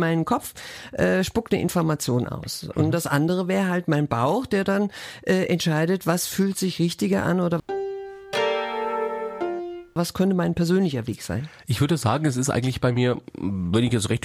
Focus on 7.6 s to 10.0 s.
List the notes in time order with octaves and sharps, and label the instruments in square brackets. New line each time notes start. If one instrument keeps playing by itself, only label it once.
[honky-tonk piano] G4
[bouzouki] G3 A#3 A#4 [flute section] A4
[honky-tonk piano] F4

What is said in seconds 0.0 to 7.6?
meinen Kopf, äh, spuckt eine Information aus. Und mhm. das andere wäre halt mein Bauch, der dann äh, entscheidet, was fühlt sich richtiger an oder